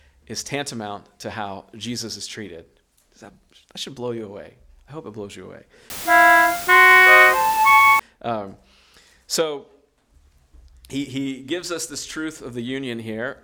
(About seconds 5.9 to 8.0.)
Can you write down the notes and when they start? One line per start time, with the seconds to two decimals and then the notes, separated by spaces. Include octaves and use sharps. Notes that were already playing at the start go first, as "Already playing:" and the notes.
6.08 E4 F5
6.69 F#4 C6
7.05 C5 D#5
7.35 A5
7.66 C#6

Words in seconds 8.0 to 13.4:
um, so he, he gives us this truth of the union here.